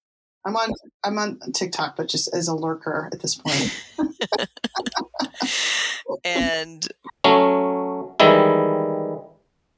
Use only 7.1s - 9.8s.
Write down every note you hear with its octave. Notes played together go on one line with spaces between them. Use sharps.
F#3 A3 C#4
D#3 E3 G3 G#3 E4